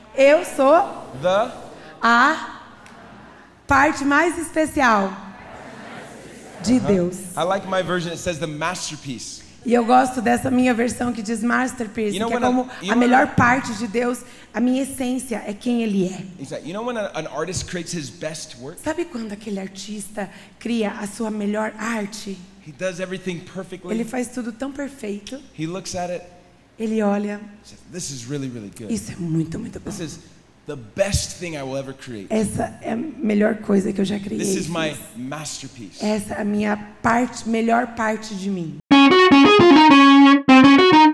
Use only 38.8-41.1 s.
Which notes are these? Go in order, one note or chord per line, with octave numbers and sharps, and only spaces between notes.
C#4
F#4
C#4
G#4
F4
C#4
D#4
C#4
C4
C#4
F#4
D#4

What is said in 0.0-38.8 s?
Eu sou the a parte mais especial de Deus. I like my version. It says the masterpiece. E eu gosto dessa minha versão que diz masterpiece, You know que é como you a melhor parte de Deus, a minha essência é quem ele é. You know when a- an artist creates his best work, Sabe quando aquele artista cria a sua melhor arte? he does everything perfectly. Ele faz tudo tão perfeito. He looks at it, Ele olha, says, "This is really, really good. isso é muito, muito bom. This is the best thing I will ever create. Essa é a melhor coisa que eu já criei. This is my masterpiece. Essa é a minha parte, melhor parte de mim.